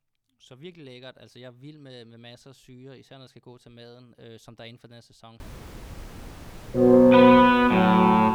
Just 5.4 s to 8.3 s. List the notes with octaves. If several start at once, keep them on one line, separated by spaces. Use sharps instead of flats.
B2 F#3 C5
B3 B4
A2 F#3